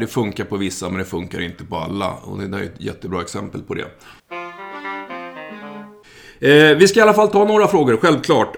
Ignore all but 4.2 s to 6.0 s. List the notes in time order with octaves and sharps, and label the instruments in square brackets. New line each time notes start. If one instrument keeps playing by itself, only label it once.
[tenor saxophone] F3 [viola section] F4
[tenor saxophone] G3
[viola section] D4
[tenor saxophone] G3
[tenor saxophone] F3 [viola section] C4
[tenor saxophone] D#3
[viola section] G#3
[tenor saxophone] D3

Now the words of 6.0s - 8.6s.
Eh, vi ska i alla fall ta några frågor, självklart.